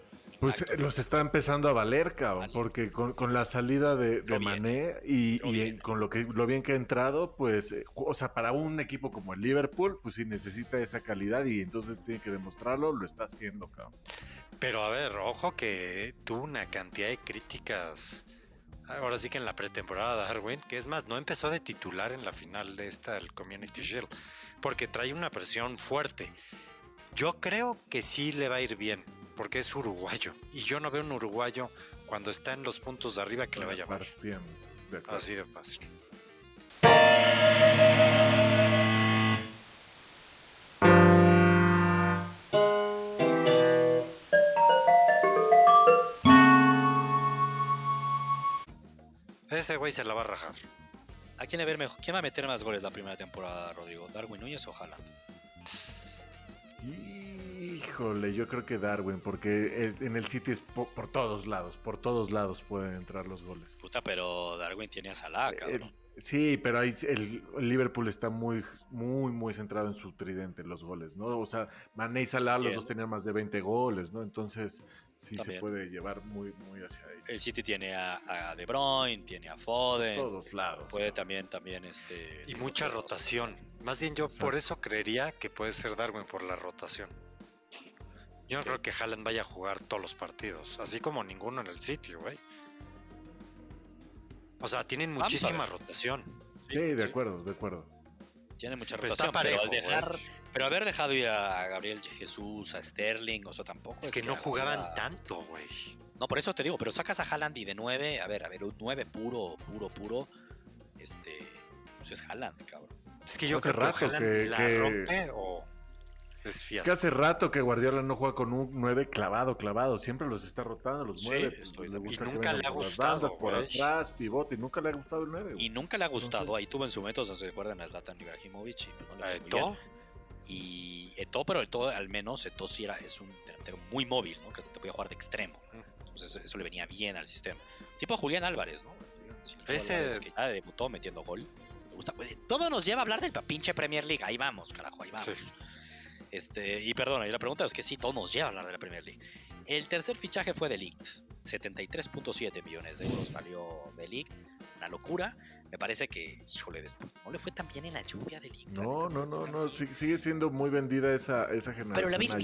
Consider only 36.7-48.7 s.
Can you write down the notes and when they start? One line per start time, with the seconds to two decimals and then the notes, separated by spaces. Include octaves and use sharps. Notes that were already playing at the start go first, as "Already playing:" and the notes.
36.84 A2 A#3 C#4 F4 D5 D#5
40.82 G2 F3
42.53 G#3 F#5
43.19 E3 C4 G4
43.45 B2 B3 D5 A5
44.33 D5
44.56 A#5
44.69 C5
44.87 F5
45.08 D#5
45.23 G4
45.36 A4
45.52 F5
45.67 D6
45.87 B4
46.25 C#3 A3 A#3 C4 F#4 C#6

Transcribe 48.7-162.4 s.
Ese güey se la va a rajar. ¿A quién le ver mejor? ¿Quién va a meter más goles la primera temporada, Rodrigo? ¿Darwin Núñez o Haaland? Híjole, yo creo que Darwin, porque en el City es po- por, todos lados, por todos lados pueden entrar los goles. Puta, pero Darwin tiene a Salah, El- cabrón. Sí, pero ahí el, el Liverpool está muy, muy, muy centrado en su tridente, los goles, ¿no? O sea, Mané y Salah los dos tenían más de 20 goles, ¿no? Entonces sí se puede llevar muy, muy hacia ahí. El City tiene a, a De Bruyne, tiene a Foden. Todos lados. Puede ¿no? también, también este. Y mucha rotación. Más bien yo por eso creería que puede ser Darwin por la rotación. Yo no creo que Haaland vaya a jugar todos los partidos, así como ninguno en el sitio, güey. O sea, tienen muchísima rotación. Sí, de acuerdo, de acuerdo. Tiene mucha Pero está rotación, pero, parejo, al güey. dejar, pero haber dejado ir a Gabriel Jesús, a Sterling, o sea, tampoco Es que no jugaban tanto, güey. No, por eso te digo, pero sacas a Haaland y de 9, a ver, a ver, un 9 puro, puro, puro, este, pues es Haaland, cabrón. Es que yo creo que Haaland que- la que- rompe o es que hace rato que Guardiola no juega con un 9 clavado, clavado. Siempre los está rotando, los Sí, 9. estoy de le gusta Y nunca le ha gustado, por atrás, pivote. Y nunca le ha gustado el 9. Y nunca le ha gustado, Entonces- ahí tuvo en su método, no se recuerdan a Zlatan Ibrahimovic, y pues no le ¿La fue de muy bien. To? Y Eto, pero Eto al menos, Eto sí era, es un delantero muy móvil, ¿no? Que hasta te podía jugar de extremo. Entonces eso le venía bien al sistema. Tipo Julián Álvarez, ¿no? Sí, Ese- Álvarez, que ya debutó metiendo gol. Me gusta. pues, Todo nos lleva a hablar de la pinche Premier League. Ahí vamos, carajo, ahí vamos. Sí. Este, y perdona, y la pregunta es que sí, todo nos lleva a hablar de la Premier League. El tercer fichaje fue de Ligt. 73.7 millones de euros valió de Ligt. Una locura. Me parece que, híjole, después no le fue tan bien en la lluvia de Ligt. la No, no, no, no. sí- Sigue siendo muy vendida esa, esa generación. Pero la vi Ajax.